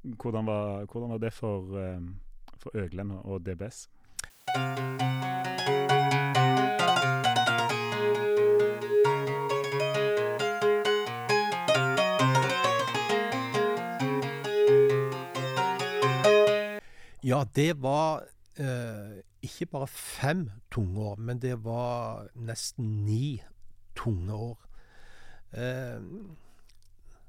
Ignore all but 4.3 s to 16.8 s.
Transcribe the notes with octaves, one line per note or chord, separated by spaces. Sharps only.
F#5
C3 F5
C3
C3 F#5
F#3
F#3
G#5
C#3 F#5
C#3 F#5
C#3
C3 F#5
G#3
F3 F5
F#5
F5
C3
A#2 F#5
F#5
A#2 F5
A#4
A#2 G#4
G#3
G#3
A#2
G#3
G#3
C#3 A#4
C#3
C#3 C#5
C#5
C#3
D#5
G#3
A#2
G#3 F5
G#3
G#3 F#5
A#2
G#3 G#5
F3
D#5
C3 F5
F#3 D#5
C3 C5
A#4
F#3
C5
A#2 C#5
C5
A#2
G#4
G#3 A#3
A#2 C4
G#3 A#3
F3
C#3 C4
C#3 A#3
G#3 G#4
C3
C3
F3
C3 C5
F#3 A#4
F#3 G#4
C3 C5
G#3 D#5
G#3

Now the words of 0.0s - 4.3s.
hvordan, var, hvordan var det for, eh, for Øglen og- DBS?